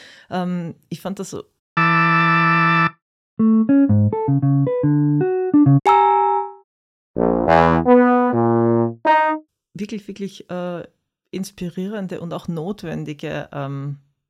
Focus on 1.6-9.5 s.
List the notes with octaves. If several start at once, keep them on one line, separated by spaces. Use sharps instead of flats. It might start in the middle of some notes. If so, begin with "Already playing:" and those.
E3 A5 D6 E6
A3
C#4
G#2
A4
C#3
C#3
B4
D3
F#4
D4
C#3
G4 G#5 A#5 E6
A#1
E2
B3
A#2
D#4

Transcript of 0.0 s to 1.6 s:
Ähm, ich fand das